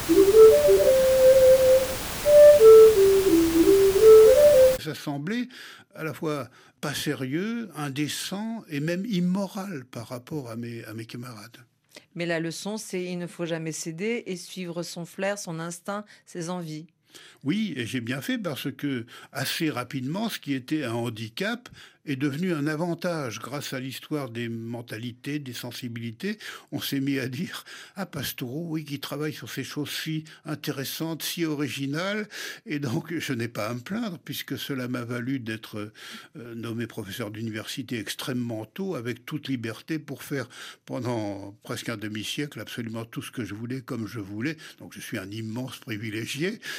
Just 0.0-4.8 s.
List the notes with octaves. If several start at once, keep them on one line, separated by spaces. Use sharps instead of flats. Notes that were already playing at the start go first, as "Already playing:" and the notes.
E4
G4
G4
A4
D5
G4
D5
C5
D5
A4
G4
G4
E4
E4
G4
G4
A4
C5
D5
C5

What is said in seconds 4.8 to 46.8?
ça semblait à la fois pas sérieux, indécent et même immoral par rapport à mes, à mes camarades. Mais la leçon, c'est il ne faut jamais céder et suivre son flair, son instinct, ses envies. Oui, et j'ai bien fait parce que assez rapidement, ce qui était un handicap est devenu un avantage grâce à l'histoire des mentalités, des sensibilités. On s'est mis à dire ah Pastoureau, oui, qui travaille sur ces choses si intéressantes, si originales, et donc je n'ai pas à me plaindre puisque cela m'a valu d'être euh, nommé professeur d'université extrêmement tôt, avec toute liberté pour faire pendant presque un demi-siècle absolument tout ce que je voulais comme je voulais. Donc je suis un immense privilégié,